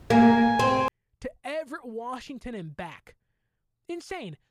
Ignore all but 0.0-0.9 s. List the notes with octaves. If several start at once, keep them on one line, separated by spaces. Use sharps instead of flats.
A#3 G#5
C4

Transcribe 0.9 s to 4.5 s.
to Everett, Washington, and back. Insane.